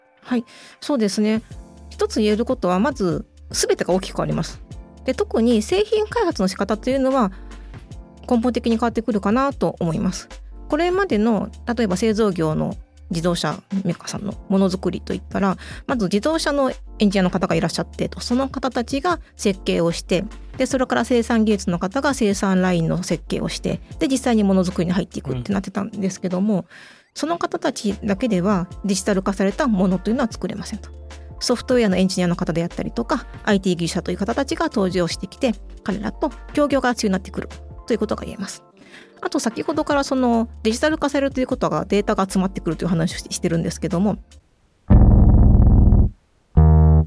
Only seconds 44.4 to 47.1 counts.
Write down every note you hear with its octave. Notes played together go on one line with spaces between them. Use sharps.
D1 A#1 G2
D#2